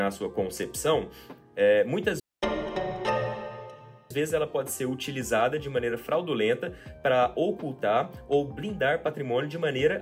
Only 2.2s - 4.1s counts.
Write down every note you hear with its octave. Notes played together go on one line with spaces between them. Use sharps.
B1 A3 A#4 D5 C6
F#3
A4 C5 D5 D#5 A5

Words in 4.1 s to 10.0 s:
vezes ela pode ser utilizada de maneira fraudulenta para ocultar ou blindar patrimônio de maneira,